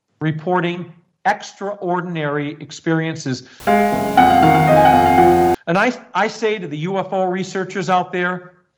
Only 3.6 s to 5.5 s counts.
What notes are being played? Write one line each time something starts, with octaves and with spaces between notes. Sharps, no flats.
G#3 F5
F#1
F2 F#5
F5
D#3 F5
F5
F2 D#5
G#5
F#5
F2 F5
F5
F3 F#5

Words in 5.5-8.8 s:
And I, I say to the UFO researchers out there,